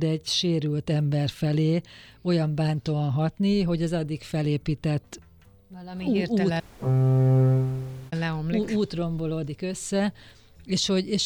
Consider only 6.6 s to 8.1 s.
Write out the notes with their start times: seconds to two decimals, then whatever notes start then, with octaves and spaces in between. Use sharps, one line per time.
6.80 C3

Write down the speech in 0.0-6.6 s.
egy sérült ember felé olyan bántóan hatni, hogy az addig felépített valami hirtelen